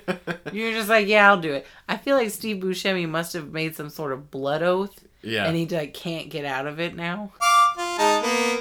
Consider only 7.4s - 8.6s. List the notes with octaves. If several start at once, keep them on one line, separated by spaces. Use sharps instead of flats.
F5 D6
F4
G#3 D#4 A5
A#3 B3